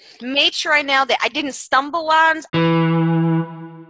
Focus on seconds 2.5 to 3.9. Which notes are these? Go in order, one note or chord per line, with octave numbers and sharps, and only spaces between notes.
E3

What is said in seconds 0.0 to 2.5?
Made sure I nailed it. I didn't stumble once.